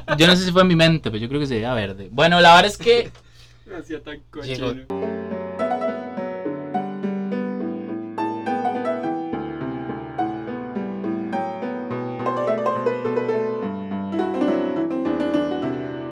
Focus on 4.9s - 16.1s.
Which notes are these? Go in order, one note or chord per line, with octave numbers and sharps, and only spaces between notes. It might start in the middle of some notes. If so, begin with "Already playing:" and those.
Already playing: F#2 F#3 G4
A3
F#3
B3 E5
F#5
E5
B3
F#3
D3
G3 F#5
G3
B3
A2
A2
A2 A5
B3 G5
F#5
B3
E5
E3 G5
D2
C3
D2
A2 F#5
B3
G3
A2
F#3 G5
B3
B2
B2
C5
D5
A3 E5
D5
C5
B2
B4
B2 A4
B4
A4
A3
G2
G2
E4
G2 F#4
C4
D4
F#3 E4
E3 E4
C4
E2 D4
D4
E3 D4
F#4
C3 E4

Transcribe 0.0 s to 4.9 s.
Yo no sé si fue en mi mente, pero yo creo que se veía verde. Bueno, la verdad es que. Me hacía tan Llegó,